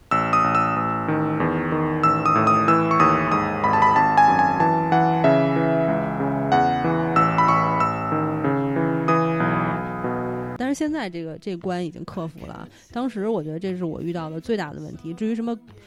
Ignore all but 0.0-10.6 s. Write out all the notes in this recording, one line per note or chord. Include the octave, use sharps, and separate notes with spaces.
A1 E6
D#6
A1
E6
A1
D#3
E2
D#3
A1 E6
D#6
A2
D#6
E3 E6
C#6
D#2 D#6
G#2 D#6
G#1 B5
A5
B5
G#1 A5
G#5
F#2
G#5
E3 A5
E3 F#5
C#3 E5
E3
C#2
C#3
E2 F#5
E3
A1 E6
B5
A1 C#6
A1 E6
D#3
C#3
E3
E3 D#6
B1
B1
B2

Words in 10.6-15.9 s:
但是现在这个这关已经克服了。当时我觉得这是我遇到的最大的问题。至于什么，